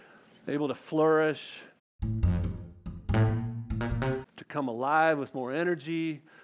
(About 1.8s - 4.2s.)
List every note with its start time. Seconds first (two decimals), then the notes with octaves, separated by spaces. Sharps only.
2.02 A2
2.23 F2
2.44 F2
2.86 F2
3.09 G2
3.14 A2
3.28 A#2
3.70 A2
3.81 A#2
3.91 A#2
4.02 C3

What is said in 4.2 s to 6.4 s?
to come alive with more energy,